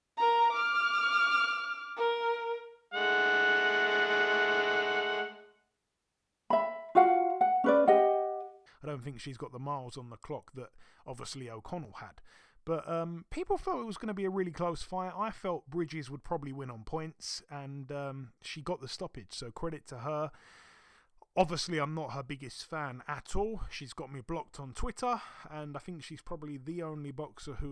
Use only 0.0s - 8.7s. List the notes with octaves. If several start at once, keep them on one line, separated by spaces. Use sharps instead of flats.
A#4 A#5
D6 F6
A#4
G#3 A3 F#5
E5 B5
F4 F#4 F5 F#5
F#5
C#4 B4 D5
G4 D#5 F#5